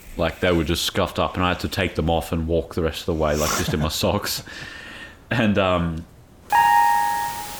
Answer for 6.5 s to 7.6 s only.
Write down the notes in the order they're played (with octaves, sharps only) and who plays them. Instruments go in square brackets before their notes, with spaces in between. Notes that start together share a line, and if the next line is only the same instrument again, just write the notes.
[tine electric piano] G#5 A#5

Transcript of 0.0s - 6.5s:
like they were just scuffed up, and I had to take them off and walk the rest of the way, like just in my socks. And um,